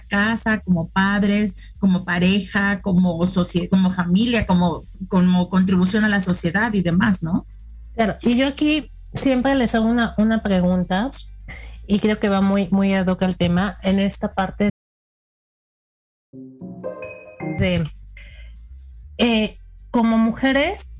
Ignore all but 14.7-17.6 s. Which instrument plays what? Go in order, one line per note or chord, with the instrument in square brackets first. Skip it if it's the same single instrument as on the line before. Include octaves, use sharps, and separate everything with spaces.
[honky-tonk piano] C3
B1
A4 C5 D5 D#5
D#7
D#5
D#3 F3 F#3 G5 C7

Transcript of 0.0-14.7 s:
casa, como padres, como pareja, como como familia, como, como contribución a la sociedad y demás, ¿no? Claro, y yo aquí siempre les hago una, una pregunta y creo que va muy, muy ad hoc al tema en esta parte